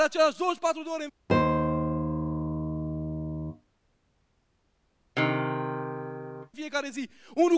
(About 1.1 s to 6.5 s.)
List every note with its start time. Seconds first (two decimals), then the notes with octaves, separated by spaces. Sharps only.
1.30 D#2 C5
5.17 C3 D#3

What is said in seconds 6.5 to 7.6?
fiecare zi. Unul